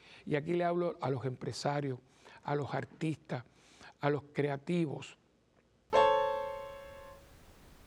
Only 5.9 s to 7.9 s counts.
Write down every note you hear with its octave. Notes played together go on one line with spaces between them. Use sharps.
A4 C5 C#5 A5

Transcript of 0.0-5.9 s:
Y aquí le hablo a los empresarios, a los artistas, a los creativos,